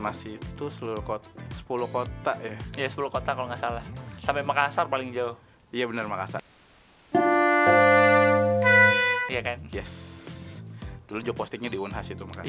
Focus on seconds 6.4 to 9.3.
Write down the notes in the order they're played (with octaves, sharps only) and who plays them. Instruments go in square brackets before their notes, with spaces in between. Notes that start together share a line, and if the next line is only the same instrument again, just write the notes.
[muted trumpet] D4 [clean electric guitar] F4
[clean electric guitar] G#2 C5 F5
[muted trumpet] B4